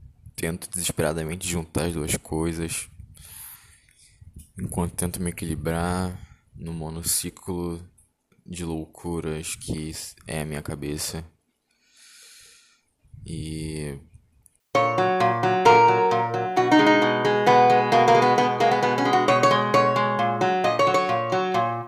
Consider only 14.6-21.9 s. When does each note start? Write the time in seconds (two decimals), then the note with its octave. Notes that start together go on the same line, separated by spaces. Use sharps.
14.75 A#2 C#5
14.98 F#3
15.20 A#2
15.43 F#3
15.65 A#2 A#4
15.88 F#3
16.11 A#2
16.34 F#3
16.56 B2 F#4
16.71 D#4
16.79 G#3
16.86 D#4
17.02 B2
17.25 G#3
17.46 B2 B3
17.70 G#3
17.92 B2 A#3
18.08 A#3
18.15 G#3
18.22 B3
18.38 B2 B3
18.60 G#3 A#3
18.71 B3
18.83 B2 B3
18.98 C#4
19.05 G#3
19.13 F#4
19.28 B2 C#5
19.43 C#5
19.51 G#3
19.74 B2 C#5
19.96 G#3
20.19 A#2
20.41 F#3
20.64 A#2 D#5
20.79 C#5
20.87 F#3
20.94 C#5
21.09 A#2
21.32 F#3
21.54 A#2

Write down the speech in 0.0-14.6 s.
tento desesperadamente juntar as duas coisas, enquanto tento me equilibrar no monociclo de loucuras que é a minha cabeça. E